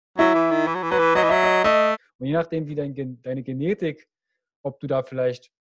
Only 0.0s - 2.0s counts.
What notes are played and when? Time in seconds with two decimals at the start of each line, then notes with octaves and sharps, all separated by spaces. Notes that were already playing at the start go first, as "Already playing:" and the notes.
0.18 F#3 E4
0.35 E3
0.51 D#3
0.67 E3
0.75 F#3
0.83 E3
0.91 F#3 B4
0.99 E3
1.15 F#3 D#5
1.23 E3
1.29 F#3 E5
1.43 D#5
1.64 A3 D#5